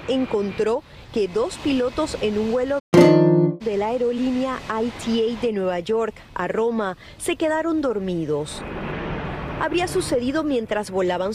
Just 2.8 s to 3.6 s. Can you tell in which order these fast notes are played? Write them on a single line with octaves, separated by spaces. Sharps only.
F3 D4 D#3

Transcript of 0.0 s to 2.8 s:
encontró que dos pilotos en un vuelo